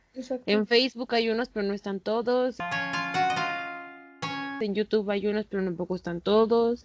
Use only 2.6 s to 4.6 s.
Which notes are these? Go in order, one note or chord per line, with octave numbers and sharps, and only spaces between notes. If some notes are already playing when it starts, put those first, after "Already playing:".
Already playing: F3 F4
C#4 C#5
F4 F5
F#4 F#5
D#5
F4 F5
C#4 C#5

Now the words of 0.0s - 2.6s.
exacto. En Facebook hay unos, pero no están todos.